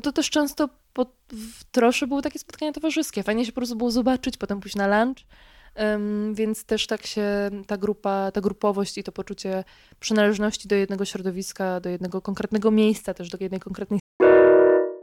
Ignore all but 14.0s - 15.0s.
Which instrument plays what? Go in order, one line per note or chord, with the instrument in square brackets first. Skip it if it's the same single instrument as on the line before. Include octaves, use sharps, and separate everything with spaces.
[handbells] E4 F#4 A#4 B4 D5 D#5